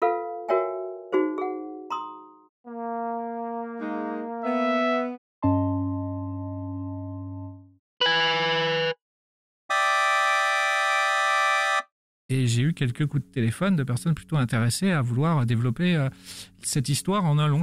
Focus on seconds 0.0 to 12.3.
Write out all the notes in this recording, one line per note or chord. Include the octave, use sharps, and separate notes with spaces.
F4 A4 B4 F5
F#4 A#4 C#5 E5 G5 G#5
D#4 F#4 G#4 C5
G#4 F#5
A#5 C6 D#6
A#3
G#3 D#4
B3 E5
G2 C#4 D#5 A5 C6
B4 G#5
D5 E5 G5 D6 D#6